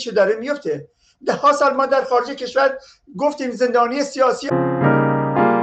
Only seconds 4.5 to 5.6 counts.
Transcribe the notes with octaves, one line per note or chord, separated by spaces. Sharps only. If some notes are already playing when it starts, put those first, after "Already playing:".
Already playing: C#3 F3 C4 F4
C#3 G3 A#3 D#4 A#4
G3 A#3 F4 G#4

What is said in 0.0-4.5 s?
که داره میفته ده ها سال ما در خارج کشور گفتیم زندانی سیاسی